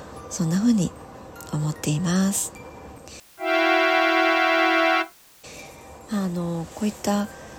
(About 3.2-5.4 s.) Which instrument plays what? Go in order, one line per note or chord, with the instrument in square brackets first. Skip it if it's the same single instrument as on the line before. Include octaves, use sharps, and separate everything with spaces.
[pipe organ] E4 F#4 E5 F5 G5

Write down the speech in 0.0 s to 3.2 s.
そんな風に思っています。